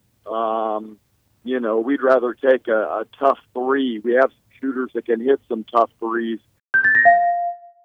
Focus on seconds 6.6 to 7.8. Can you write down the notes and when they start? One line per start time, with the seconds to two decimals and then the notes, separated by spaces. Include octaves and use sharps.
6.74 G6
6.84 A6
6.95 A#6
7.05 F5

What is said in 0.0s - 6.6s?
Um, you know, we'd rather take a, a tough three. We have shooters that can hit some tough threes